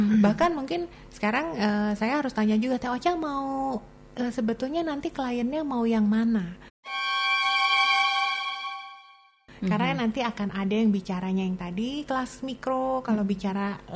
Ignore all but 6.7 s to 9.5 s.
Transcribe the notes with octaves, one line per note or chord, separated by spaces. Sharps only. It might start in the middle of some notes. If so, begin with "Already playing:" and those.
G5 C#6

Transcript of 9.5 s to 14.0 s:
Karena nanti akan ada yang bicaranya yang tadi kelas mikro kalau bicara